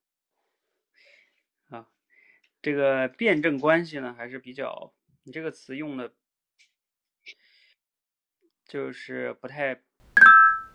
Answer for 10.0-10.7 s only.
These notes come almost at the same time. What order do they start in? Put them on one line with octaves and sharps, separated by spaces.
G#6 G6 E6